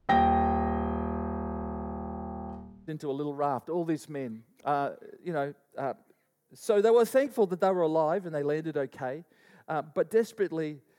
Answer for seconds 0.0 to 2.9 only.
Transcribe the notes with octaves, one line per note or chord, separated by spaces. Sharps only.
D#1 G5 A#6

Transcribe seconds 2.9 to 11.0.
into a little raft, all these men. Uh, you know, uh, so they were thankful that they were alive and they landed okay. Uh, but desperately,